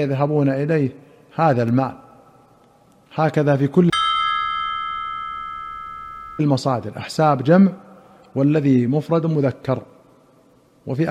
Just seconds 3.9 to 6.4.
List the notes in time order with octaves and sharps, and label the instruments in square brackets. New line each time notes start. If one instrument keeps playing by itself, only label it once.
[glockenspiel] D#6 E6 G#6 C7 G7